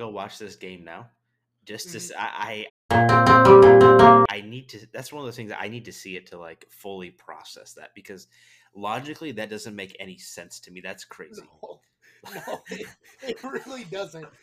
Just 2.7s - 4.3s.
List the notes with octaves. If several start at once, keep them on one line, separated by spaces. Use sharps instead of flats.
A#2
C4
C4
G3
A#2
C4
A#3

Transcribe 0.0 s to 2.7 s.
go watch this game now, just to. s- Mhm. I,